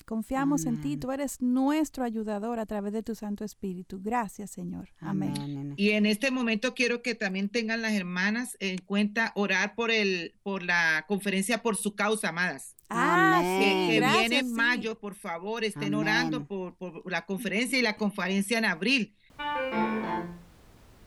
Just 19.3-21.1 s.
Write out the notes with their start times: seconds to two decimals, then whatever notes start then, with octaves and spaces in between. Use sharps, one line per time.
19.39 D4
19.55 C4
19.72 F3 A3
19.82 D3
19.93 C3
20.02 A2 F3